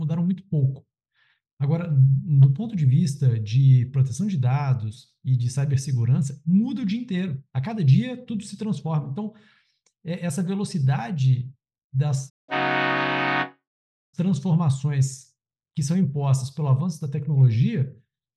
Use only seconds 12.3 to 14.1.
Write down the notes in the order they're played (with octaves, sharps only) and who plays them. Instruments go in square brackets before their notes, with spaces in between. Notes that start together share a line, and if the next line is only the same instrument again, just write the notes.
[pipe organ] C#3 F#3 B3 D#4 F#4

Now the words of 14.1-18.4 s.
transformações que são impostas pelo avanço da tecnologia